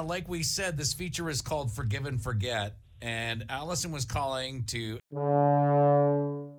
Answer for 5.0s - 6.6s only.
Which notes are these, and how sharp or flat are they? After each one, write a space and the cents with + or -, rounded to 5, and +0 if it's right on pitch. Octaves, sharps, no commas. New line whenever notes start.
D3 -40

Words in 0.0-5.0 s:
Like we said, this feature is called "Forgive and Forget," and Allison was calling to